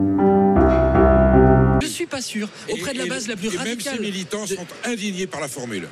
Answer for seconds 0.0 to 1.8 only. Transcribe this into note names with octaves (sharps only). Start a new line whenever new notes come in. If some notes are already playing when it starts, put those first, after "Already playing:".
Already playing: G2 G3
G3
C2
C2
C3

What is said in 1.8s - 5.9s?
Je suis pas sûr. Auprès de la Et- base la plus et radicale. Même ces militants de- sont indignés par la formule.